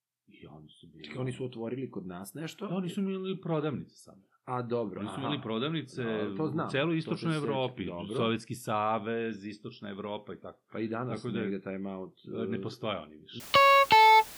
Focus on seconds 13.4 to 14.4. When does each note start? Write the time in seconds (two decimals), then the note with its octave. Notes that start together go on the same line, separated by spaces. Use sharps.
13.55 C#5
13.92 A4